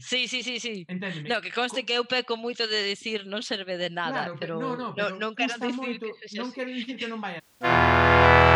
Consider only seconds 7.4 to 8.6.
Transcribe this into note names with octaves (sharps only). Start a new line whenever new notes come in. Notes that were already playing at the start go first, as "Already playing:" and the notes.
E2 B2 F4
E4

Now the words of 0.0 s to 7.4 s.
sí, sí, sí, sí. Enténdeme. No, que conste que eu peco moito de decir non serve de nada, claro, pero, no, no, pero non, non quero dicir moito, que non quero dicir que non vaya